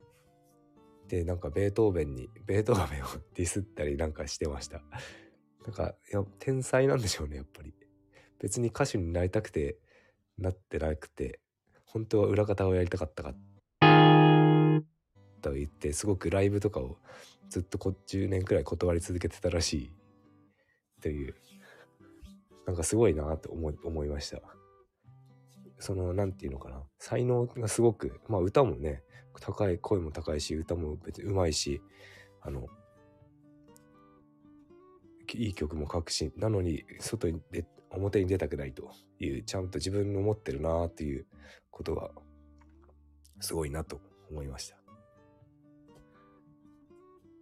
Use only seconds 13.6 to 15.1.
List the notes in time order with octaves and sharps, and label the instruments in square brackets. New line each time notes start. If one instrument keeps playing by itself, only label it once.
[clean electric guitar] D#3 F4 G#4